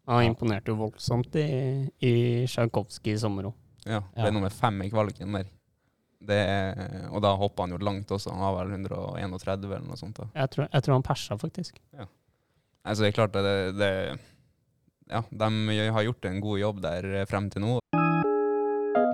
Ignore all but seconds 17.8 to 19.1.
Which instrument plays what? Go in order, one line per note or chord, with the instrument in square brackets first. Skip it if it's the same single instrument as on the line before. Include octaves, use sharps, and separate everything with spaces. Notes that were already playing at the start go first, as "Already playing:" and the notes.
[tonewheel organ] E3 G#5 D#6 [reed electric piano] D4 E6
[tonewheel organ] G#4
[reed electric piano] B3 D#5 F5